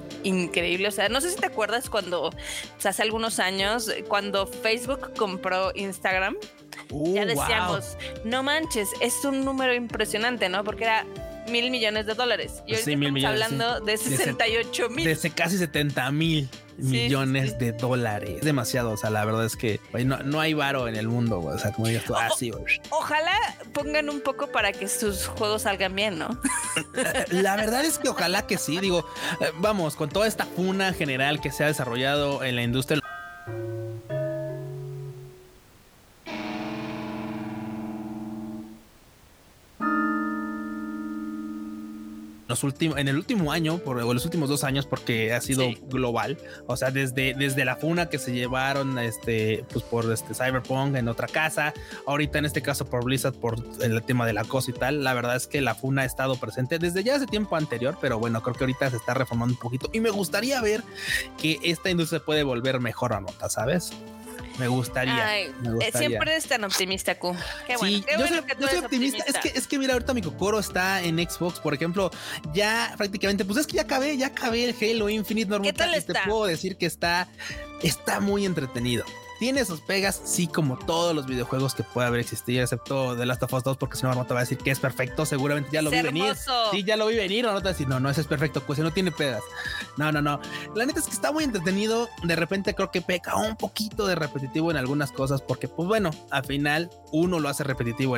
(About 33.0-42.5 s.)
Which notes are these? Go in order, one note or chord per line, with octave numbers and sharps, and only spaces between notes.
F5 D#6 G6
A2 F4 C#5
C#3 E4 D#5
F#4
A3 D#4 E4
A3 D4 D#4 D#6 F6 A6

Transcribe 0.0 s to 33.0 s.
increíble. O sea, no sé si te acuerdas cuando, hace algunos años, cuando Facebook compró Instagram. Uh, ya decíamos, no manches, es un número impresionante, ¿no? Porque era mil millones de dólares. Y hoy estamos hablando de 68 mil. De casi 70 mil. Millones de dólares. Demasiado. O sea, la verdad es que no, hay varo en el mundo. O sea, como digas tú, así. ojalá pongan un poco para que sus juegos salgan bien, ¿no? La verdad es que ojalá que sí. Digo, eh, vamos, con toda esta funa general que se ha desarrollado en la industria en